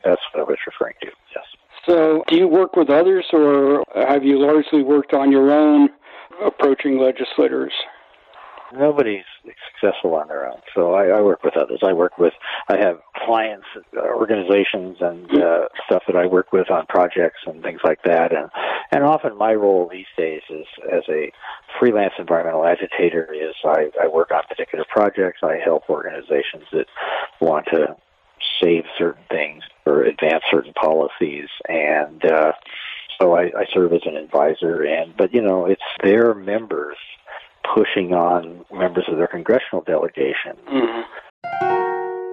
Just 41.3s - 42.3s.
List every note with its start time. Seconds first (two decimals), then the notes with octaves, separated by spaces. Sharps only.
41.44 F5
41.52 G5
41.61 F#4
41.69 A#4